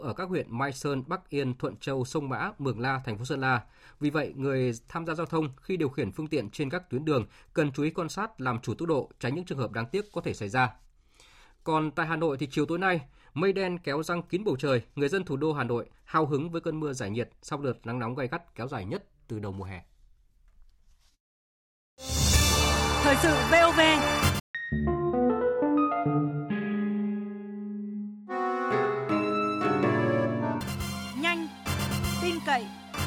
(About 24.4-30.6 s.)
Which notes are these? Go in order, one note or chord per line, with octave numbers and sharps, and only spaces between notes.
A#6
D2
F4
B3
A4
B4
D4
D#6
F5
D3
G#3 G4 G#4
B3 C4 F#4
C3 G#4 A4
G#2 G#3 E6
G2 C#3 F#4
A#2 E4 C#5 D5
A3 D4 D#4